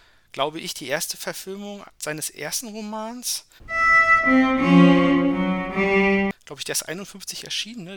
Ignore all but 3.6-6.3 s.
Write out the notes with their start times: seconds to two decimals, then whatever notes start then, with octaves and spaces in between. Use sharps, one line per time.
3.71 E5
4.27 C4
4.59 F3 C#4
5.30 F#3
5.72 G3